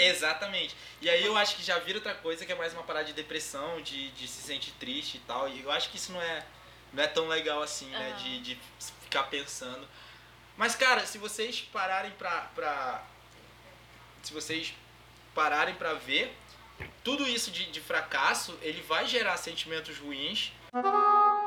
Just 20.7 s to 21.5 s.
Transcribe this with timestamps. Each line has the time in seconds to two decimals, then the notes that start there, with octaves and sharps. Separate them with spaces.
20.74 B3
20.83 G4
20.92 G#4